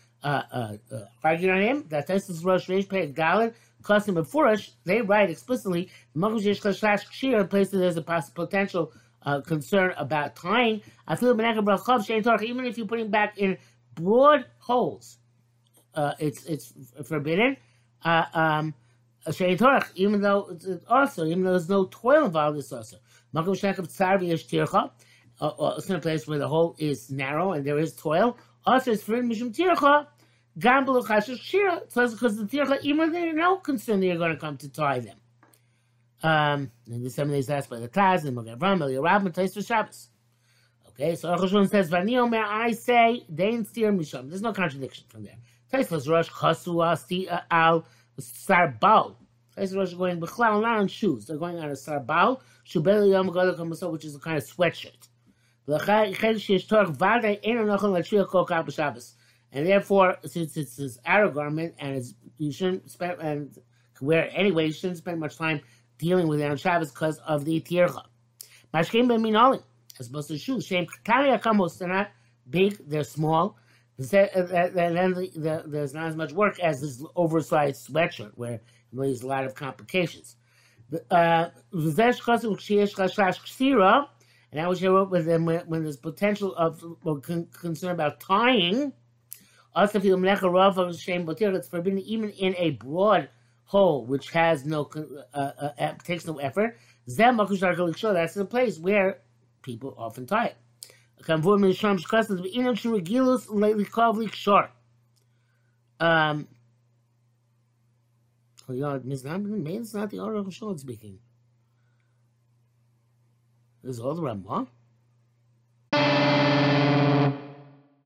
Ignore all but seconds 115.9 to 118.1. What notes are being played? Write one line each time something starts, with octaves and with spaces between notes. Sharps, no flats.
C#3 D4